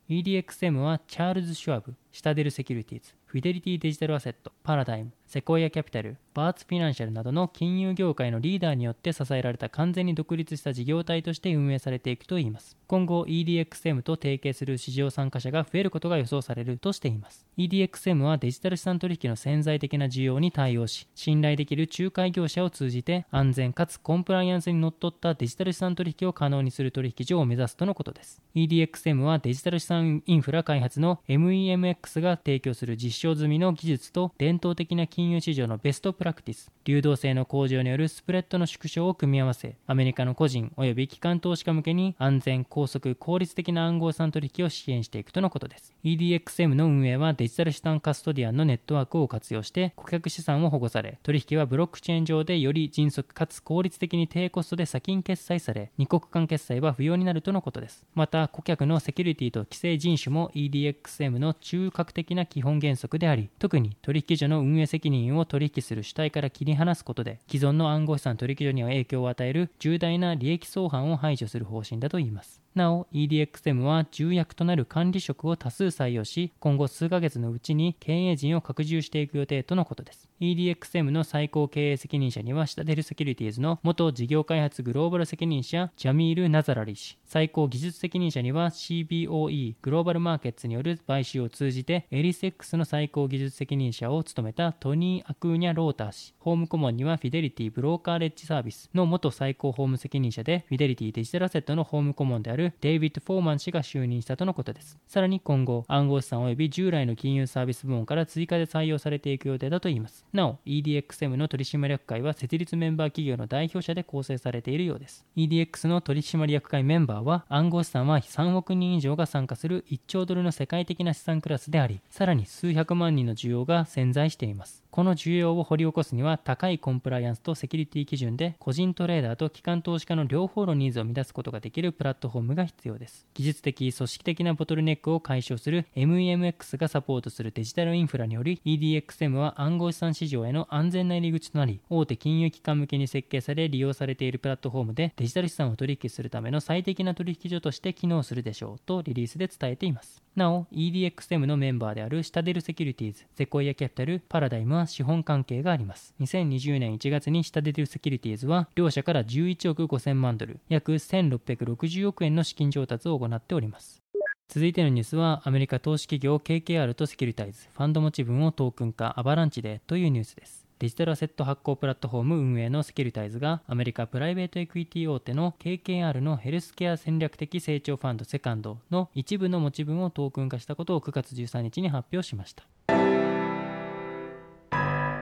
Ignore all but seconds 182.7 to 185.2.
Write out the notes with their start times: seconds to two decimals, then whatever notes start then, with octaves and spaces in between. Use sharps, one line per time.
182.89 C3 E3 G3 E5 A5 A6
184.72 G1 B5 G#6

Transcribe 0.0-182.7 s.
EDXM はチャールズ・シュワブ、シタデルセキュリティーズ、フィデリティデジタルアセット、パラダイム、セコイアキャピタル、バーチュフィナンシャルなどの金融業界のリーダーによって支えられた完全に独立した事業体として運営されていくといいます。今後 EDXM と提携する市場参加者が増えることが予想されるとしています。EDXM はデジタル資産取引の潜在的な需要に対応し、信頼できる仲介業者を通じて安全かつコンプライアンスにのっったデジタル資産取引を可能にする取引所を目指すとのことです。EDXM はデジタル資産産インフラ開発の MEMX が提供する実証済みの技術と伝統的な金融市場のベストプラクティス、流動性の向上によるスプレッドの縮小を組み合わせ、アメリカの個人及び機関投資家向けに安全、高速、効率的な暗号資産取引を支援していくとのことです。EDXM の運営はデジタル資産カストディアンのネットワークを活用して顧客資産を保護され、取引はブロックチェーン上でより迅速かつ効率的に低コストで先金決済され、二国間決済は不要になるとのことです。また、顧客のセキュリティと規制人種も EDXM の中核的な基本原則であり、特に取引所の運営責任を取引する主体から切り離すことで、既存の暗号資産取引所には影響を与える重大な利益相反を排除する方針だといいます。なお、EDXM は重役となる管理職を多数採用し、今後数ヶ月のうちに経営陣を拡充していく予定とのことです。EDXM の最高経営責任者には、シタデルセキュリティーズの元事業開発グローバル責任者、ジャミール・ナザラリ氏。最高技術責任者には CBOE グローバルマーケッツによる買収を通じて、エリス X の最高技術責任者を務めたトニー・アクーニャ・ローター氏。ホーム顧問にはフィデリティブローカーレッジサービスの元最高法務責任者で、フィデリティデジタルアセットのホーム顧問であるデイビッド・フォーマン氏が就任したとのことです。さらに今後、暗号資産及び従来の金融サービス部門から追加で採用されていく予定だといいます。なお、EDXM の取締役会は設立メンバー企業の代表者で構成されているようです。EDX の取締役会メンバーは、暗号資産は3億人以上が参加する1兆ドルの世界的な資産クラスであり、さらに数百万人の需要が潜在しています。この需要を掘り起こすには高いコンプライアンスとセキュリティ基準で個人トレーダーと機関投資家の両方のニーズを満たすことができるプラットフォームが必要です。技術的、組織的なボトルネックを解消する MEMX がサポートするデジタルインフラにより EDXM は暗号資産市市場への安全な入り口となり大手金融機関向けに設計され利用されているプラットフォームでデジタル資産を取引するための最適な取引所として機能するでしょうとリリースで伝えています。なお、EDXM のメンバーであるシタデルセキュリティーズ、セコイアキャピタル、パラダイムは資本関係があります。2020年1月にシタデルセキュリティーズは、両社から11億5000万ドル、約1660億円の資金調達を行っております。続いてのニュースは、アメリカ投資企業 KKR とセキュリタイズ、ファンド持ち分をトークン化アバランチでというニュースです。デジタルアセット発行プラットフォーム運営のセキュリタイズがアメリカプライベートエクイティ大手の KKR のヘルスケア戦略的成長ファンドセカンドの一部の持ち分をトークン化したことを9月13日に発表しました。